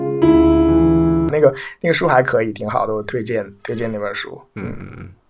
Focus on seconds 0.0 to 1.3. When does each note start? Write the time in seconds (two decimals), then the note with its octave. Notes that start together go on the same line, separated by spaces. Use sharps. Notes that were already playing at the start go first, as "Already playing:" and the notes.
Already playing: C#3 G#3 F4
0.22 D2 E4
0.68 E3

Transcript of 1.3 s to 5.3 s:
那个那个书还可以，挺好的，我推荐推荐那本书，嗯嗯嗯